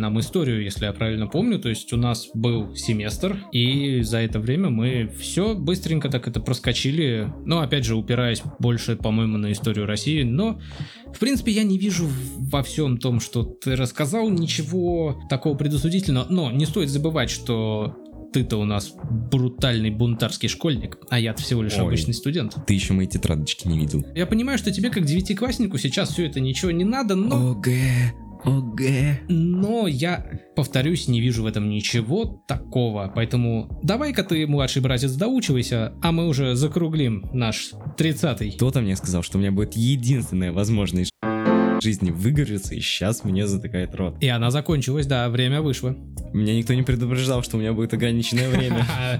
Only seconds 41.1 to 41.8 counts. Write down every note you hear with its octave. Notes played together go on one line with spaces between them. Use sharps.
A2
F3 A3 C4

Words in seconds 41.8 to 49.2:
жизни выгореться, и сейчас мне затыкает рот. И она закончилась, да, время вышло. Меня никто не предупреждал, что у меня будет ограниченное время.